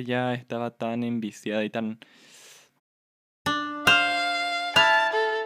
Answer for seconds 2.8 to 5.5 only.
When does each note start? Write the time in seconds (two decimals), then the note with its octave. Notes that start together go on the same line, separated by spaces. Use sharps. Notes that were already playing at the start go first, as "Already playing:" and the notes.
3.46 D4
3.87 C5 F5 F6
4.76 E4 A5 F6
5.13 A4